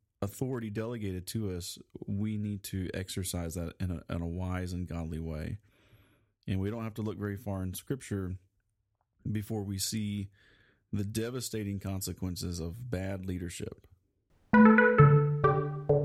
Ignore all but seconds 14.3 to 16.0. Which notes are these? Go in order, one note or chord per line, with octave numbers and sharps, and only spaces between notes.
A3 B4
A4
B4
D3 A4
D3 G4
D3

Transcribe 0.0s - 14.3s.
authority delegated to us, we need to exercise that in a, in a wise and godly way, and we don't have to look very far in Scripture before we see the devastating consequences of bad leadership.